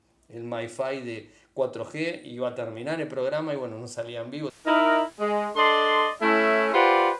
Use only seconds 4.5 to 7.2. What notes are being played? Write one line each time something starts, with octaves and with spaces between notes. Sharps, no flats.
D#4 E4 A#4
G#3
D4 A4 D5 D#5 C6
A3 C#4 E4
F4 G4 B4 C5 D5 F#5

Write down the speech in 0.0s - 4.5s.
el MiFi de 4G iba a terminar el programa y bueno, no salía en vivo,